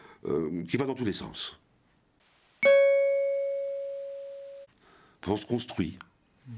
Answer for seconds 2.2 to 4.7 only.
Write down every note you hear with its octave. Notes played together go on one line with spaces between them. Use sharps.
C#5 C#7